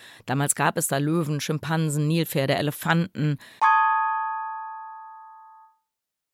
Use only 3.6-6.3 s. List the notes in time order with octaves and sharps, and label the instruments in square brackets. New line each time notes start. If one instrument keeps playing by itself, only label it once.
[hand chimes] A5 C6 C#6 D#6 G#6